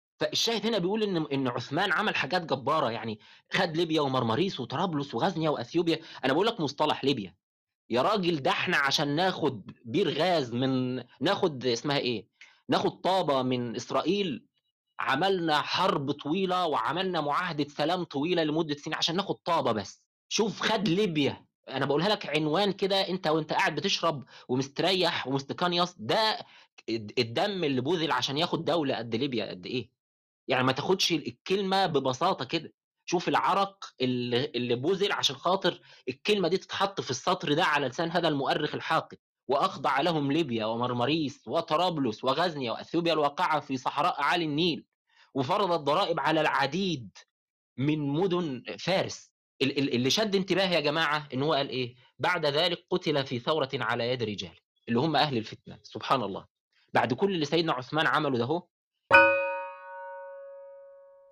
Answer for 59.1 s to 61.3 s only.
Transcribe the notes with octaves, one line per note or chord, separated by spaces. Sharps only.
C#5 A#5 D#6 F#6 D#7